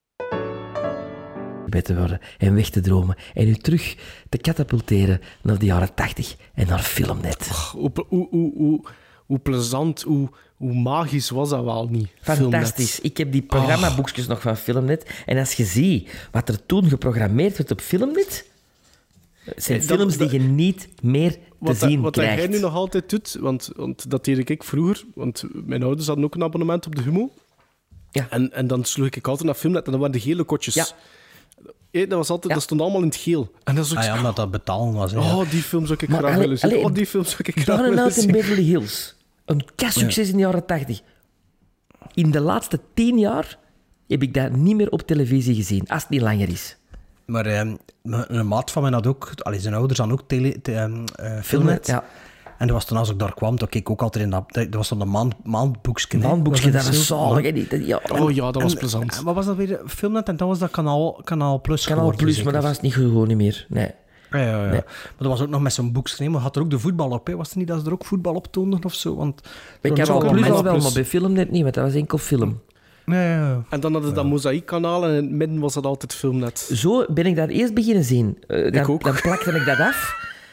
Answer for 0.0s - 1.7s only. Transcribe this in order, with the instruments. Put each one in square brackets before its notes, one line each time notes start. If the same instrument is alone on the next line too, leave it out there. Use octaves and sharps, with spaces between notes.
[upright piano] B4
[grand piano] A1 A2 F#3 A3 D4 [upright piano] A4 C#5
[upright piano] D5
[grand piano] G1 F#2 D3 [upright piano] C#5 E5
[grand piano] B2 G3 D4 G4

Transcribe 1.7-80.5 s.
bij te worden en weg te dromen. En u terug te katapulteren naar de jaren tachtig en naar Filmnet. Hoe, hoe, hoe, hoe, hoe plezant, hoe, hoe magisch was dat wel niet? Fantastisch. Filmnet. Ik heb die programmaboekjes nog van Filmnet. En als je ziet wat er toen geprogrammeerd werd op Filmnet, zijn Eh, dat- films die je niet meer te Wat, dat, zien wat dat krijgt. jij nu nog altijd doet, want, want dat deed ik vroeger, want mijn ouders hadden ook een abonnement op de Humo. Ja. En, en dan sloeg ik altijd naar Filmnet en dan waren de gele kotjes. Ja. Eh, dat, was altijd, Ja. dat stond allemaal in het geel. En dat is ook Ah zo- ja, omdat dat betalen was. Hè. Oh, die film zou ik Maar graag willen zien. oh, die film zou ik graag Down and willen Out in zien. Beverly Hills. Een kastsucces in de jaren tachtig. In de laatste tien jaar heb ik dat niet meer op televisie gezien, als het niet langer is. Maar ehm, een maat van mij had ook... Allee, zijn ouders hadden ook tele, te, ehm, eh, Filmnet. Ja. En dat was toen als ik daar kwam, dat keek ik ook altijd in dat... Dat was dan een maand, maandboekje. Maandboekje, dat was zo- zalig. Ja, Oh ja, dat was plezant. en Wat was dat weer? Filmnet en dan was dat Kanaal, kanaal Plus Kanaal geworden, Plus, maar dat was niet gewoon niet meer. Nee. Ja, ja, ja. Nee. Maar dat was ook nog met zo'n. Maar had er ook de voetbal op. Hè? Was het niet dat ze er ook voetbal op toonden of zo? Want Bij zo'n- Kanaal zo'n Plus al wel, maar bij Filmnet niet, want dat was enkel film. Ja, ja, ja. En dan hadden ze dat mozaïekkanaal en in het midden was dat altijd Filmnet. Zo ben ik dat eerst beginnen zien. Eh, dan, ook. dan plakte ik dat af.